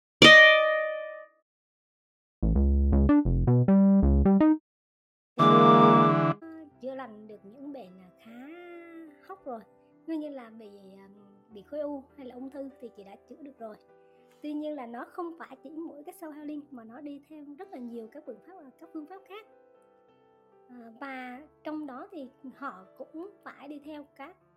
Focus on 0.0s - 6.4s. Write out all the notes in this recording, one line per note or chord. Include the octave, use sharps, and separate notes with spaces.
D5 D#5
A1
C#2
C#2
D4
F1
B2
G3
C#2
G3
D#4
D3 E3 G#3 A#3 D6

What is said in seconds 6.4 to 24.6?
chữa lành được những bệnh khá hóc rồi. Nguyên nhân là bị bị khối u hay là ung thư thì chị đã chữa được rồi. Tuy nhiên là nó không phải chỉ mỗi cái sâu healing mà nó đi theo rất là nhiều các phương pháp các phương pháp khác. À, và trong đó thì họ cũng phải đi theo các